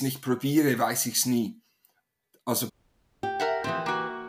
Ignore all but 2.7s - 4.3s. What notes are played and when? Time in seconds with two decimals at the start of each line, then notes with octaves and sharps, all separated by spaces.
3.23 G4
3.40 A#4 E5 F#5
3.64 E3 F3 C4 G4
3.86 A#3 F#4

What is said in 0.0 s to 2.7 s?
nicht probiere, weiß ich es nie. Also